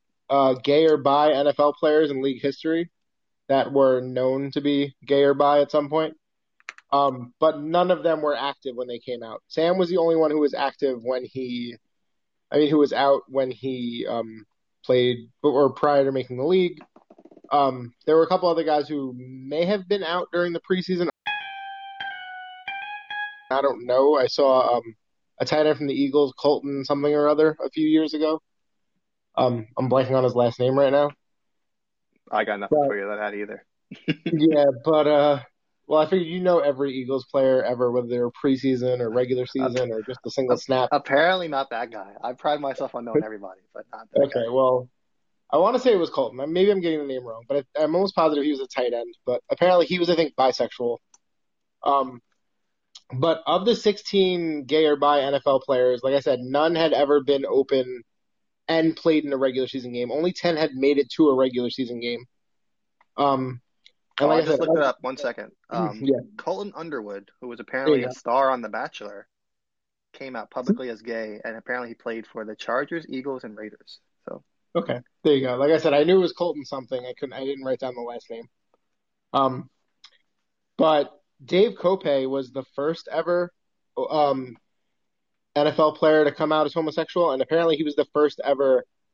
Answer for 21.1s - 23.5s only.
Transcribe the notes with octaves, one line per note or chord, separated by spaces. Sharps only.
G#5
G5
G5
F#5
G5
G#5
G#5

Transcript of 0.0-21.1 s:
uh, gay or bi NFL players in league history that were known to be gay or bi at some point. Um, but none of them were active when they came out. Sam was the only one who was active when he, I mean, who was out when he um, played or prior to making the league. Um, there were a couple other guys who may have been out during the preseason.